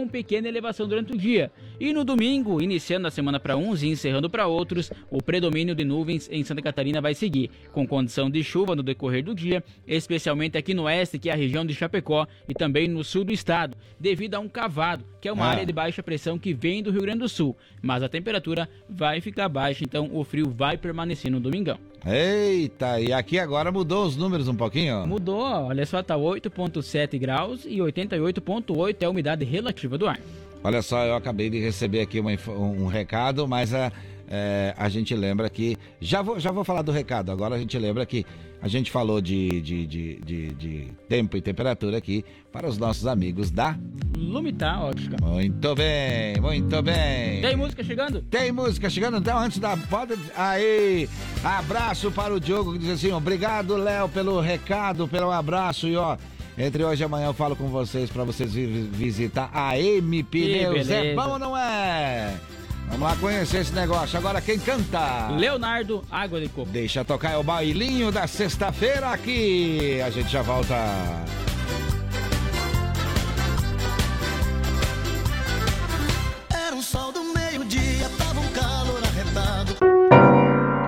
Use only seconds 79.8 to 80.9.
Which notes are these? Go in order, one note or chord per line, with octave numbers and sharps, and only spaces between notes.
F#4
F#1 G3 B3 C5 A#5 D7